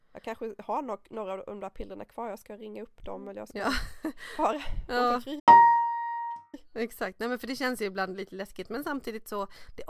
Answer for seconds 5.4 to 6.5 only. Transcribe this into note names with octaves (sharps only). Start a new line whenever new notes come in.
A#5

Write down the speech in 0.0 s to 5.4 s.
Jag kanske har no några av de där pillerna kvar, jag ska ringa upp dem eller jag ska ja. ha ja,